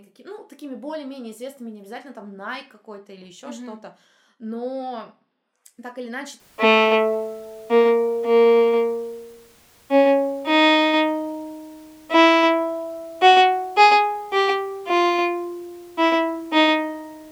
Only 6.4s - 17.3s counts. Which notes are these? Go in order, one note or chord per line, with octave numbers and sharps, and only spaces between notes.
A3
A#3
A#3
C#4
D#4
E4
F#4
G#4
G4
F4
E4
D#4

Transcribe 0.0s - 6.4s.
какими, ну, такими более-менее известными, не обязательно там Nike какой-то или еще Мгм. что-то, но так или иначе